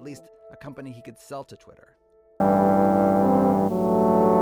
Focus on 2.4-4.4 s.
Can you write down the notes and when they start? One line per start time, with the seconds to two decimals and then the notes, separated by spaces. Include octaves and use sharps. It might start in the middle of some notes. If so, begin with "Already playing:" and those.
Already playing: A1 G2 E3 G3
3.22 C4
3.68 A1 G2 F#3 A3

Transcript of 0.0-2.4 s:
least a company he could sell to Twitter.